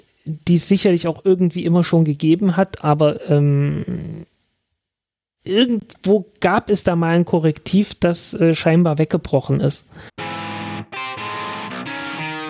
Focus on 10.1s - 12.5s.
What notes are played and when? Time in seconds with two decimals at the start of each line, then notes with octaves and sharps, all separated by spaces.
10.18 G#2 E3
10.94 G4 C5
11.17 A2 G#3
11.70 B1
11.86 D#3 C#4
12.18 D#3